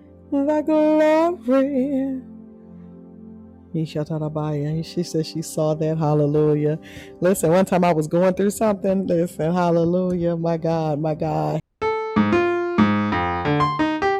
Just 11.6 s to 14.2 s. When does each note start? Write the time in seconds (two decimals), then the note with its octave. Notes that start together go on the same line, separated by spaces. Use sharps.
11.82 A4
12.16 G#2
12.32 F4
12.78 G#2
13.12 F2
13.45 D3
13.60 C6
13.79 D#4
14.02 G4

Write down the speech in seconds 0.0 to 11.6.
The glory. She said she saw that. Hallelujah. Listen, one time I was going through something. Listen, hallelujah. My God, my God.